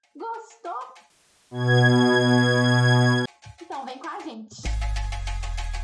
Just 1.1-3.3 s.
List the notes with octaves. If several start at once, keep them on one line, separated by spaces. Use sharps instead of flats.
B2 G#6